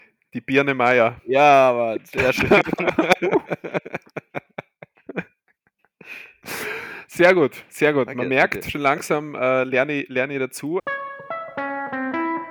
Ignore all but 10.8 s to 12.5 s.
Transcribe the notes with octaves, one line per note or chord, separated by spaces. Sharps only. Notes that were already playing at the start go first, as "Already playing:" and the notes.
C#5
E5
C#4
C4
E4